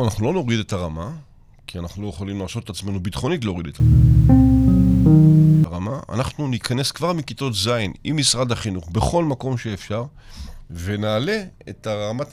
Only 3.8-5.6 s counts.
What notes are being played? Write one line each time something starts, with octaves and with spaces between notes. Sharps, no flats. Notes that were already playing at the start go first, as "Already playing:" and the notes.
Already playing: D#2 A#2 D#3
C2
C4
F#3
D#3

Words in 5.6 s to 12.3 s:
הרמה, אנחנו ניכנס כבר מכיתות ז' עם משרד החינוך, בכל מקום שאפשר, ונעלה את רמת